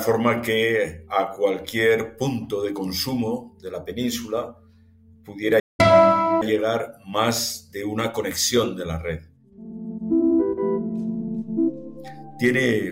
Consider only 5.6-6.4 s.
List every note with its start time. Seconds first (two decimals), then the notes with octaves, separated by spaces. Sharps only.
5.80 E4